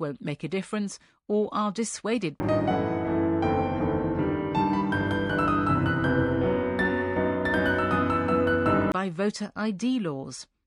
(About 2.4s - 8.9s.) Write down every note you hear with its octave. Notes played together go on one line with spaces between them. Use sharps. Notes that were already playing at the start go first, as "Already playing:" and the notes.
Already playing: A1 G2 D#3 F#3
D#5
F#2 E3 A3 E4 F#5
F#2 E3 A3 E4
F#1 E2 D#3 A3 C4 G5
F#1 E2 D#3 A3 C4
G2 D#3 G3
G2 D#3 G3 A5
B5
G1 G2 E3 G6
G6
G1 G2 E3 F#6
E6
D#6
F#1 E2 C3 E3 E6
F#6
F#1 E2 C3 E3 G6
F#2 F#3 B3
F#2 F#3 B3 A6
F#2 F#3 B3 D#4
A6
F#2 F#3 B3 D#4 G6
F#6
E6
F#2 E3 B3 D#6
E6
F#2 E3 B3 E6
F#6
G1 F#2 D#3 G3 D#4 E6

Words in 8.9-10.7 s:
by voter ID laws.